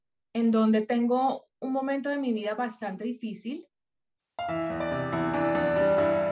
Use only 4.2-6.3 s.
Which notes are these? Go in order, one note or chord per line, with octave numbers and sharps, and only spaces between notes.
F5
E3 E5
E2
D5
C3
E2 E4
E3 D4
E2 D4
G3 D4
G2 E4